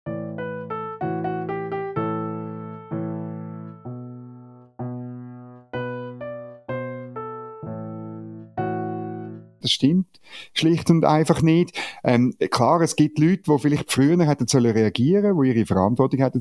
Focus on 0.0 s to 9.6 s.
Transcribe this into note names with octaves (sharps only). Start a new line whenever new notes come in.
A2 E3 D5
B4
A4
A2 E3 F#4
F#4
G4
G4
A2 E3 A4
A2 E3
B2
B2
B2 B4
D5
B2 C5
A4
A2 E3
A2 E3 F#4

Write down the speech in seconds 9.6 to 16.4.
Das stimmt schlicht und einfach nicht. Ähm, klar, es gibt Leute, die vielleicht früher hätten sollen reagieren, die ihre Verantwortung hätten